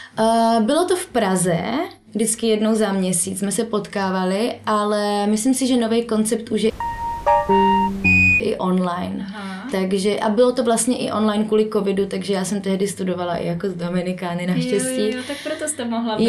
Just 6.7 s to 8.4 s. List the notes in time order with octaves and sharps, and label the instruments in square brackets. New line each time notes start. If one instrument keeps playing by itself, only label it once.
[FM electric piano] A#5
D5 G#5 A#5
[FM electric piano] G3 [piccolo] A#5
[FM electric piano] F#2 [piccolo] D#7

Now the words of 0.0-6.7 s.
Bylo to v Praze, vždycky jednou za měsíc jsme se potkávali, ale myslím si, že nový koncept už je